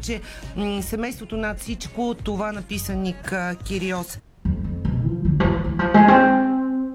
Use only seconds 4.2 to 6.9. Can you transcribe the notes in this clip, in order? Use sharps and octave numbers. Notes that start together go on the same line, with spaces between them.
F2
F2
B2
F3
D3
F3
E3
E3
F3
G#3
C4